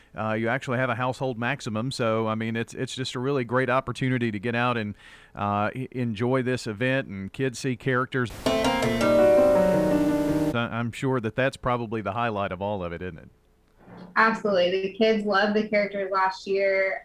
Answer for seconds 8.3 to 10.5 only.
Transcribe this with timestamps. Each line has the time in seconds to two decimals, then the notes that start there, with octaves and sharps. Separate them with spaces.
8.46 A3 C4
8.64 A#3 C4
8.82 A#2 A3
9.01 G3 D#4
9.19 F#4
9.37 C4
9.55 F#3
9.73 D#3
9.91 D4
10.09 D4
10.28 D#3